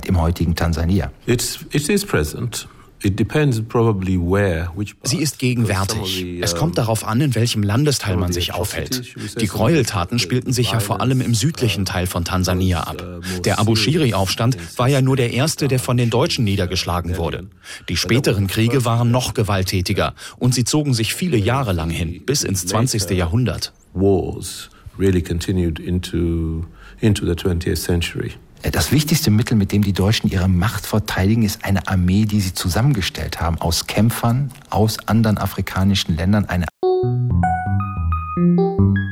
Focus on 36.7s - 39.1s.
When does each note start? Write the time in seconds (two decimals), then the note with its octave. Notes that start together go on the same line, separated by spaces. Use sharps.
36.83 F#4
37.03 B2
37.31 F2
37.43 F#5
37.66 G2
37.80 D#6
37.97 E2
38.12 D#6
38.37 F3
38.58 G4
38.79 G2
38.96 G#6